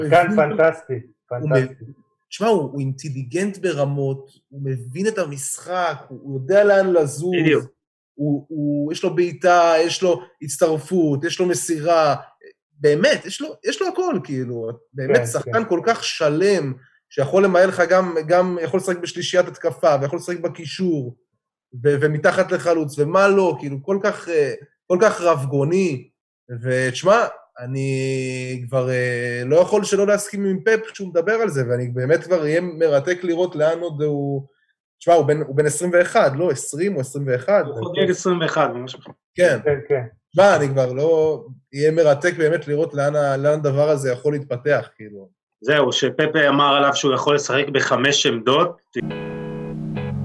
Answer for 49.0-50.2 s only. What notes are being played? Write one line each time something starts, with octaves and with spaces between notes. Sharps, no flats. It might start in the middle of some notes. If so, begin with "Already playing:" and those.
Already playing: D#3 F#3 A3 D#4
G#4 B4
F#2 C#3 G#3 G#4 B4